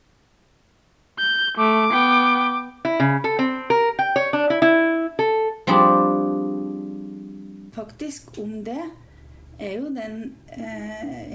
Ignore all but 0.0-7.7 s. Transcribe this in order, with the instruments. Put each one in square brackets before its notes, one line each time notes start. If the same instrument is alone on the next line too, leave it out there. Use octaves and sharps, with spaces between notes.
[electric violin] G6
[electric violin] A3 [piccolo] D6
[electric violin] B3 G5
[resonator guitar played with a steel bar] E4
C#3
A4
C4
A#4
G5
C#5
D4
E4
E4
A4
[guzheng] F3 G3 C4 D4 G#4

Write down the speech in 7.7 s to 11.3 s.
faktisk om det, er jo den eh,